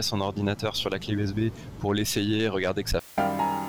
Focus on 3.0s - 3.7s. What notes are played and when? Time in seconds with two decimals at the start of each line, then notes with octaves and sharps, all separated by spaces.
3.18 F#2 D#3 G3 F5 G5
3.39 G#5 A#5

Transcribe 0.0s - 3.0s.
son ordinateur sur la clé USB pour l'essayer, regarder que ça